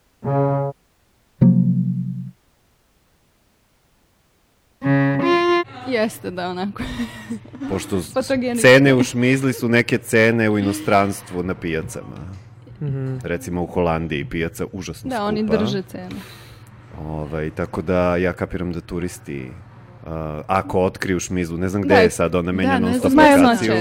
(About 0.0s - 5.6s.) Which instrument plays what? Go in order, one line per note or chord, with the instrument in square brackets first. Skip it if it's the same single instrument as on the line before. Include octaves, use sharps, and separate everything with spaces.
[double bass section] C#3
[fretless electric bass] C3 F3 F#3 A#3
[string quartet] C#3
F4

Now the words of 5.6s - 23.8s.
jeste da onako. Pošto cene u šmizli su neke cene u inostranstvu na pijacama. Mhm. Recimo u Holandiji pijaca užasno Da, skupa. oni drže cenu. Ovaj, tako da ja kapiram da turisti uh, ako otkriju šmizlu, ne znam gde Da, je sad, ona menja ne non stop lokaciju.